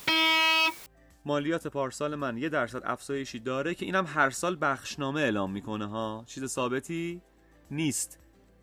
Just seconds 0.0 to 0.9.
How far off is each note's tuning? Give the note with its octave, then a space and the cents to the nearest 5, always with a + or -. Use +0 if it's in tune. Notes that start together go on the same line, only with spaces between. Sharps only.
E4 -45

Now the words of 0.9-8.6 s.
مالیات پارسال من یه درصد افزایشی داره که اینم هر سال بخشنامه اعلام می‌کنه ها. چیز ثابتی نیست.